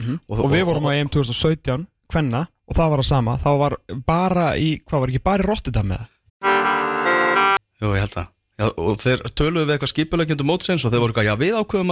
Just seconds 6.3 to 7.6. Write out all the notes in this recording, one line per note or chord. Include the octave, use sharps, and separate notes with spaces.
D#2 D3 G3
G3
F3
G3